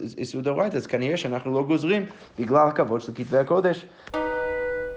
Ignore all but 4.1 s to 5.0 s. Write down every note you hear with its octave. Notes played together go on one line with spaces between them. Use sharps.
D#4 G4 B4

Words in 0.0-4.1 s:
איסור דאורייתא, אז כנראה שאנחנו לא גוזרים בגלל הכבוד של כתבי הקודש.